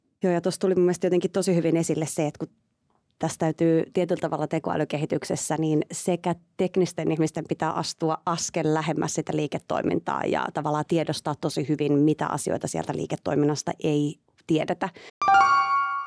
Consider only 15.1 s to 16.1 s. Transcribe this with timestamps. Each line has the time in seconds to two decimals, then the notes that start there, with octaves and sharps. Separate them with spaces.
15.22 D6
15.28 G5
15.34 F6
15.41 C#6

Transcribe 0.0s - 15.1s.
Joo, ja tuossa tuli mun mielestä jotenkin tosi hyvin esille se, että kun tästä täytyy tietyllä tavalla tekoälykehityksessä, niin sekä teknisten ihmisten pitää astua askel lähemmäs sitä liiketoimintaa ja tavallaan tiedostaa tosi hyvin, mitä asioita sieltä liiketoiminnasta ei tiedetä.